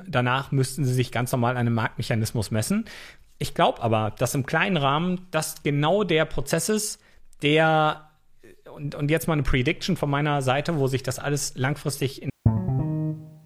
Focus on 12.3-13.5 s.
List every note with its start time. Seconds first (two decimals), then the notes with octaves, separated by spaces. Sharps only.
12.46 A2
12.57 F#3
12.68 C3
12.79 D#3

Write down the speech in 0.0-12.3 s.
Danach müssten sie sich ganz normal einem Marktmechanismus messen. Ich glaube aber, dass im kleinen Rahmen das genau der Prozess ist, der und, und jetzt mal eine Prediction von meiner Seite, wo sich das alles langfristig in